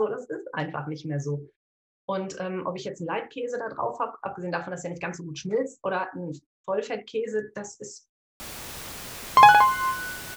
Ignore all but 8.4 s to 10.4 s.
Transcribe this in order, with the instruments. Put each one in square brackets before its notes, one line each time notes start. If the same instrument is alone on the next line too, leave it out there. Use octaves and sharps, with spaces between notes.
[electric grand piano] C6
G#5
F#6
G#5
C6